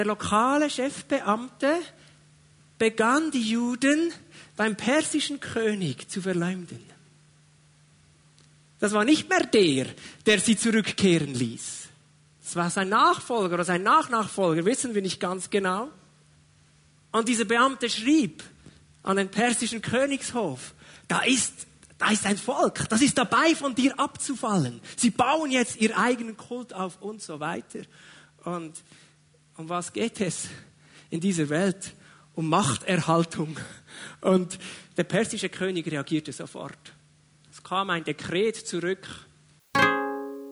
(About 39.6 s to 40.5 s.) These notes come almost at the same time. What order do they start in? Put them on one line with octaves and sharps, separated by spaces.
C#4 C5 G#4